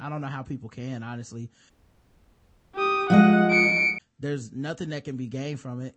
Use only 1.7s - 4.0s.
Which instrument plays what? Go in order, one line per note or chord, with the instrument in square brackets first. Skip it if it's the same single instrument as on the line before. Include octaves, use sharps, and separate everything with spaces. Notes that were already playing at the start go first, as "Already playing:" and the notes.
[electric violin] G4 D#6
[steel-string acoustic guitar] F3 G#3 D#5 [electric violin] F#5
[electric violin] C#7 D7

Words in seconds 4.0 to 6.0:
There's nothing that can be gained from it.